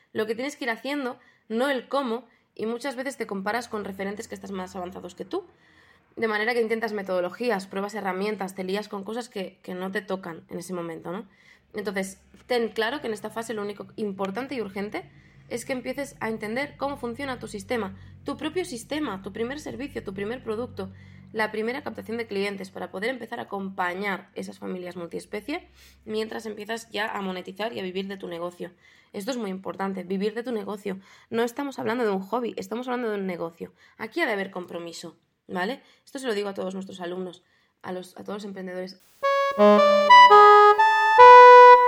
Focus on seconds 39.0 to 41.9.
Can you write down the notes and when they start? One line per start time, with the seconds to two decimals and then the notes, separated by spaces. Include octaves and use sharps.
39.23 C#5
39.58 G#3
39.78 D5
40.10 B5
40.30 G#4
40.79 A5
41.19 B4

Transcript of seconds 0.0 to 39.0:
lo que tienes que ir haciendo, no el cómo, y muchas veces te comparas con referentes que estás más avanzados que tú. De manera que intentas metodologías, pruebas herramientas, te lías con cosas que, que no te tocan en ese momento, ¿no? Entonces, ten claro que en esta fase lo único importante y urgente es que empieces a entender cómo funciona tu sistema, tu propio sistema, tu primer servicio, tu primer producto, la primera captación de clientes para poder empezar a acompañar esas familias multiespecie mientras empiezas ya a monetizar y a vivir de tu negocio. Esto es muy importante, vivir de tu negocio. No estamos hablando de un hobby, estamos hablando de un negocio. Aquí ha de haber compromiso, ¿vale? Esto se lo digo a todos nuestros alumnos, a, los, a todos los emprendedores.